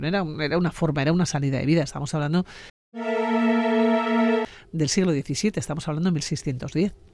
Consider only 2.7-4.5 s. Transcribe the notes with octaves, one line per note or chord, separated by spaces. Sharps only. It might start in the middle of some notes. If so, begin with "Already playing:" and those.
A#3 A4 A#4 E5